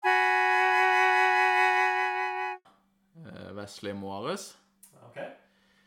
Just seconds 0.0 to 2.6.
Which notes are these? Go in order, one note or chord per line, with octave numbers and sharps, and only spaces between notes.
F#4 G#5 B5